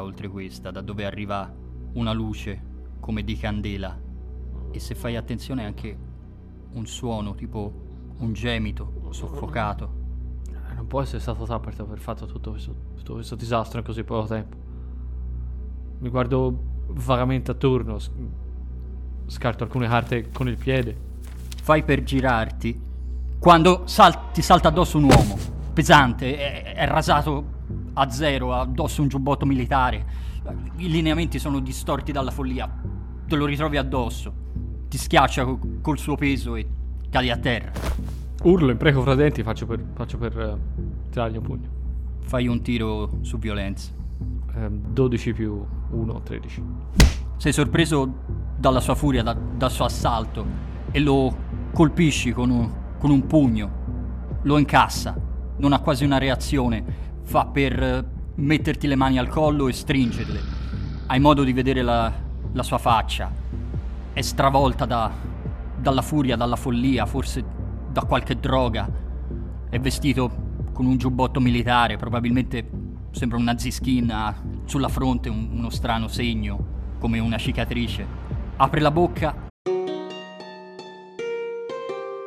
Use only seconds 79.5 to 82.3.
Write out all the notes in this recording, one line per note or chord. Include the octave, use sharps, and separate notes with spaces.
F#3
D#4
A#5
A5
A5
A#4
C5
G4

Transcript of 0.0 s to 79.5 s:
oltre questa, da dove arriva una luce come di candela. E se fai attenzione anche un suono, tipo un gemito soffocato. Eh, non può essere stato Tappert per aver fatto tutto questo, tutto questo disastro in così poco tempo. Mi guardo vagamente attorno, scarto alcune carte con il piede. Fai per girarti quando sal- ti salta addosso un uomo pesante, è, è rasato a zero, addosso un giubbotto militare. I lineamenti sono distorti dalla follia. Te lo ritrovi addosso. Ti schiaccia co- col suo peso e cadi a terra. Urlo, impreco fra denti, faccio per, faccio per uh, tirargli un pugno. Fai un tiro su violenza. Eh, 12 più 1, 13. Sei sorpreso dalla sua furia, da, dal suo assalto e lo colpisci con un, con un pugno. Lo incassa. Non ha quasi una reazione fa per eh, metterti le mani al collo e stringerle. Hai modo di vedere la, la sua faccia. È stravolta da, dalla furia, dalla follia, forse da qualche droga. È vestito con un giubbotto militare, probabilmente sembra un naziskin, ha sulla fronte un, uno strano segno, come una cicatrice. Apre la bocca